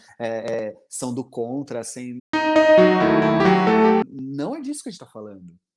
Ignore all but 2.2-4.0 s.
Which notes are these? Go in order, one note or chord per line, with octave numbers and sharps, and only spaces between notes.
D#4 D#5
D#4 D#5
F#3 F#4
D#2 D#3 A3 E4
E4
G4
F#3 F#4
A3 A4
G4